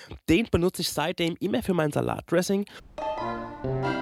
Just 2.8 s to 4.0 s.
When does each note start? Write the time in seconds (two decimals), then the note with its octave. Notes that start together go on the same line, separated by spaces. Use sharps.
2.98 D#5 A5
3.18 A#2 F4 B5
3.37 D4
3.64 C3 F#3
3.83 G3 E4 G4 F5 B5 F6